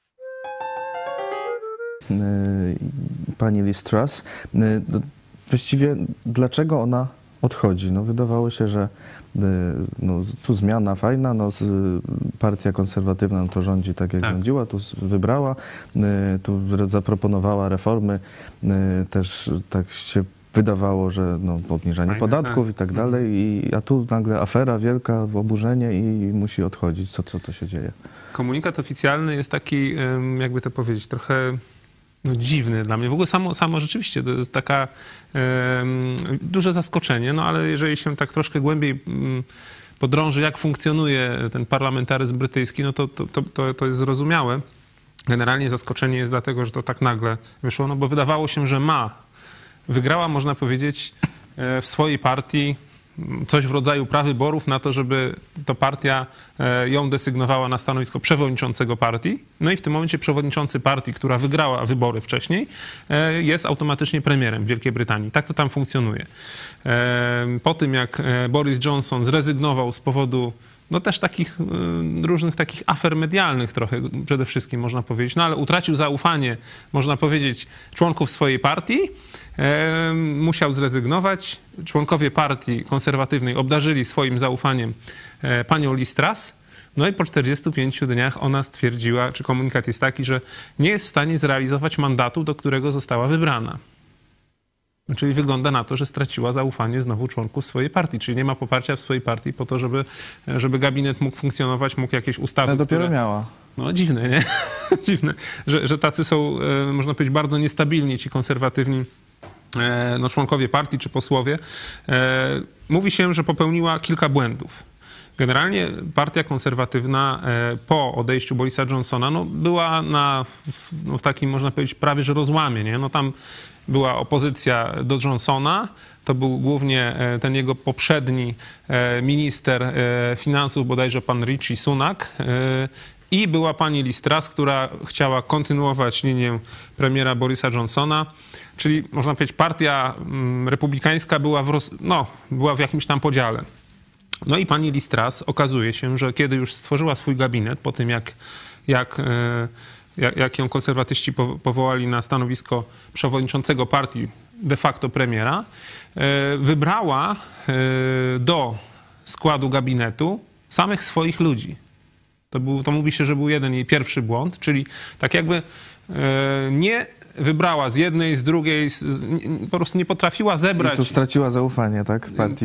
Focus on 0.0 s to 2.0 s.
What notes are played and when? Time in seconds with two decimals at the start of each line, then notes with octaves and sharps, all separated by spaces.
0.19 C5
0.44 G#5
0.61 A5
0.77 A5
0.94 F5
1.06 C#5
1.18 G4
1.31 G#4
1.44 A#4
1.60 A4
1.77 A#4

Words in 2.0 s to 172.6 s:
E, Pani Liz Truss. E, Właściwie dlaczego ona odchodzi? No, wydawało się, że e, no, tu zmiana fajna, no, partia konserwatywna to rządzi tak, jak Tak. rządziła, tu wybrała, tu zaproponowała reformy, też tak się wydawało, że no, obniżanie Fajne, podatków tak. i tak dalej, i, a tu nagle afera wielka, oburzenie i musi odchodzić. Co, co to się dzieje? Komunikat oficjalny jest taki, jakby to powiedzieć, trochę no, dziwny dla mnie. W ogóle samo, samo rzeczywiście to jest taka duże zaskoczenie, no ale jeżeli się tak troszkę głębiej mm, podrąży, jak funkcjonuje ten parlamentaryzm brytyjski, no to, to, to, to, to jest zrozumiałe. Generalnie zaskoczenie jest dlatego, że to tak nagle wyszło, no bo wydawało się, że ma. Wygrała, można powiedzieć, e, w swojej partii coś w rodzaju prawyborów na to, żeby to partia e, ją desygnowała na stanowisko przewodniczącego partii. No i w tym momencie przewodniczący partii, która wygrała wybory wcześniej, e, jest automatycznie premierem Wielkiej Brytanii. Tak to tam funkcjonuje. Po tym, jak Boris Johnson zrezygnował z powodu no też takich y, różnych takich afer medialnych trochę przede wszystkim można powiedzieć, no ale utracił zaufanie, można powiedzieć, członków swojej partii, e, musiał zrezygnować. Członkowie partii konserwatywnej obdarzyli swoim zaufaniem e, panią Liz Truss, no i po 45 dniach ona stwierdziła, czy komunikat jest taki, że nie jest w stanie zrealizować mandatu, do którego została wybrana. Czyli wygląda na to, że straciła zaufanie znowu członków swojej partii, czyli nie ma poparcia w swojej partii po to, żeby, żeby gabinet mógł funkcjonować, mógł jakieś ustawy, Ale dopiero które... miała. No dziwne, nie? dziwne, że, że tacy są, e, można powiedzieć, bardzo niestabilni ci konserwatywni e, no, członkowie partii czy posłowie. E, Mówi się, że popełniła kilka błędów. Generalnie partia konserwatywna po odejściu Borisa Johnsona no, była na, w, no, w takim, można powiedzieć, prawie że rozłamie. Nie? No, tam była opozycja do Johnsona, to był głównie e, ten jego poprzedni e, minister e, finansów, bodajże pan Richie Sunak, i była pani Liz Truss, która chciała kontynuować linię premiera Borisa Johnsona, czyli można powiedzieć partia mm, republikańska była w, roz, no, była w jakimś tam podziale. No i pani Liz Truss okazuje się, że kiedy już stworzyła swój gabinet, po tym jak, jak, jak, ją konserwatyści po- powołali na stanowisko przewodniczącego partii, de facto premiera, e, wybrała e, do składu gabinetu samych swoich ludzi. To, był, to mówi się, że był jeden jej pierwszy błąd, czyli tak jakby e, nie wybrała z jednej, z drugiej, z, po prostu nie potrafiła I zebrać. tu straciła zaufanie, tak, partii.